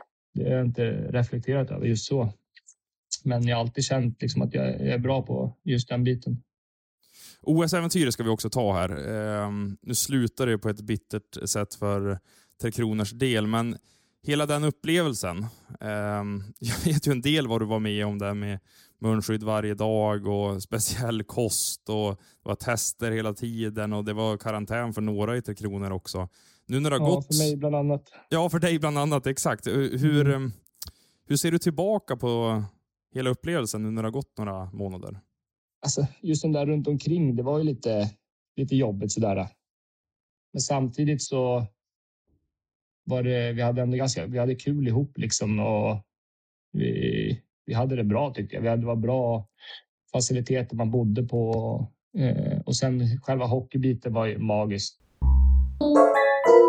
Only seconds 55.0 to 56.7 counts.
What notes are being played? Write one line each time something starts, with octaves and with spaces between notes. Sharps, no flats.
C2
D4
A4 C5 C#5 E5 F5
C#5 G#5 A6 B6
F4 A#4 B4 E5 B5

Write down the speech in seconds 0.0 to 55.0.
det har jag inte reflekterat över just så. Men jag har alltid känt liksom att jag är bra på just den biten. OS-äventyret ska vi också ta här. Uh, nu slutar det på ett bittert sätt för Tre Kronors del, men hela den upplevelsen. Um, jag vet ju en del vad du var med om där med munskydd varje dag och speciell kost och det var tester hela tiden och det var karantän för några i Tre Kronor också. Nu när det har ja, gått... för mig bland annat. Ja, för dig bland annat. Exakt. Hur, mm. hur ser du tillbaka på hela upplevelsen nu när det har gått några månader? Alltså, just den där runt omkring, det var ju lite, lite jobbigt sådär. Men samtidigt så var det, vi hade ändå ganska, vi hade kul ihop liksom och vi, vi hade det bra tyckte jag. Vi hade, det var bra faciliteter man bodde på eh, och sen själva hockeybiten var ju magiskt.